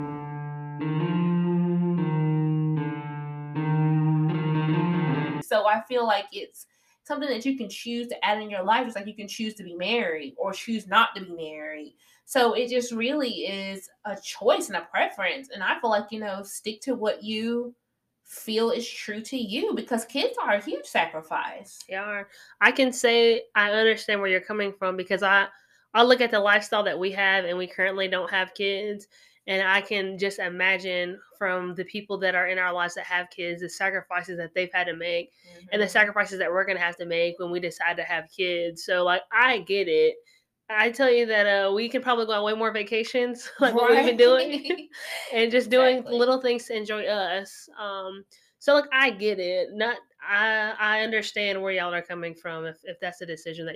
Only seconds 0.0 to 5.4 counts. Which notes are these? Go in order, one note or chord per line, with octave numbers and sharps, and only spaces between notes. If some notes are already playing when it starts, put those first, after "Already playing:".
Already playing: D3
D#3
F3
D#3
D3
D#3
F3
D#3
D#3
D#3
F3
D#3
C3
D3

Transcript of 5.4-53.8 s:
So I feel like it's something that you can choose to add in your life. It's like you can choose to be married or choose not to be married. So it just really is a choice and a preference. And I feel like, you know, stick to what you feel is true to you because kids are a huge sacrifice. They are. I can say I understand where you're coming from because I I look at the lifestyle that we have and we currently don't have kids and I can just imagine from the people that are in our lives that have kids the sacrifices that they've had to make and the Mhm. sacrifices that we're going to have to make when we decide to have kids. So like I get it. I tell you that uh we can probably go on way more vacations like what we've been doing and just doing Exactly. little things to enjoy us. Um, so like I get it. Not I I understand where y'all are coming from if, if that's the decision that